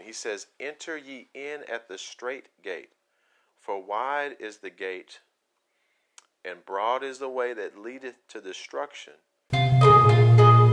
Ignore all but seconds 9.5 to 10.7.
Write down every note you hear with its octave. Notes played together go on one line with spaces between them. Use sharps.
C3 F4
C3
G#4 B4 D#5
B2
A2
A#2 F4
G#4 B4 D#5